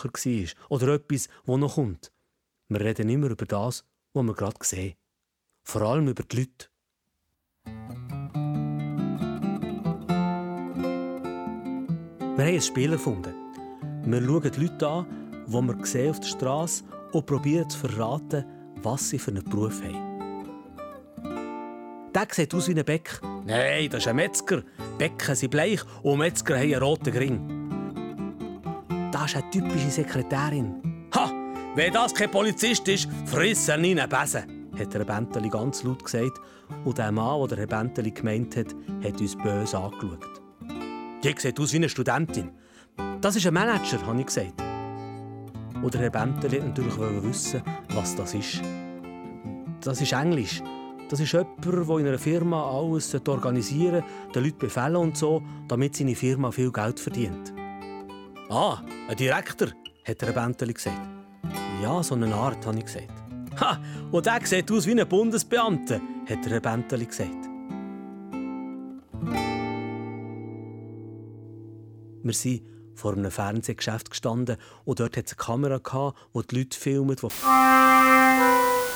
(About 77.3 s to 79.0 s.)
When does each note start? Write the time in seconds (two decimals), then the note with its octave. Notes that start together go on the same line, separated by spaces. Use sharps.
77.45 C4 D6
78.38 B4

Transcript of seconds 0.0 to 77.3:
war oder etwas, das noch kommt. Wir reden immer über das, was wir gerade sehen. Vor allem über die Leute. Wir haben ein Spiel erfunden. Wir schauen die Leute an, die wir auf der Straße und probieren zu verraten, was sie für einen Beruf haben. Der sieht aus wie ein Bäck. Nein, das ist ein Metzger. Becken sind bleich und Metzger haben einen roten Gring. Das ist eine typische Sekretärin. Ha! Wenn das kein Polizist ist, friss er einen Besen hat Herr Benteli ganz laut gesagt. Und der Mann, der Herr Benteli gemeint hat, hat uns böse angeschaut. Die sieht aus wie eine Studentin. Das ist ein Manager, habe ich gesagt. Und Herr Benteli natürlich wissen, was das ist. Das ist Englisch. Das ist jemand, der in einer Firma alles organisieren den Leuten befehlen und so, damit seine Firma viel Geld verdient. Ah, ein Direktor, hat Herr Benteli gesagt. Ja, so eine Art, habe ich gesagt. Ha, und der sieht aus wie ein Bundesbeamter, hat der Benteli gesagt. Wir sind vor einem Fernsehgeschäft gestanden und dort hat es eine Kamera gehabt, wo die Leute filmen, die